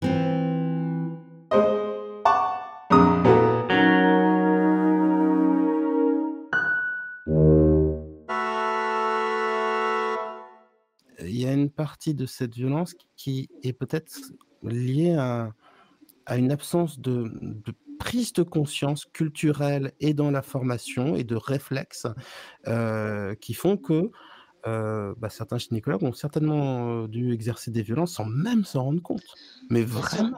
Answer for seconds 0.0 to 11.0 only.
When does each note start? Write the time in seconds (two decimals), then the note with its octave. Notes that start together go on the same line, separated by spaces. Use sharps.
0.02 E3 C4 F4
1.51 G#3 C5 D#5
2.25 F#5 A5 C#6 D6
2.90 A#1 F2 A#5 D#6
3.24 A#2 B3 E4 F#4 A4
3.70 F#3 C#4 D#4 A#4
6.53 F#6
7.28 D#2
8.29 A3 F#4 A4 B4 E5 F6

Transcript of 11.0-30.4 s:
y, a une partie de cette violence qui est peut-être liée à, à une absence de, de prise de conscience culturelle et dans la formation et de réflexes euh, qui font que euh, bah, certains gynécologues ont certainement euh, dû exercer des violences sans même s'en rendre compte. Mais vraiment.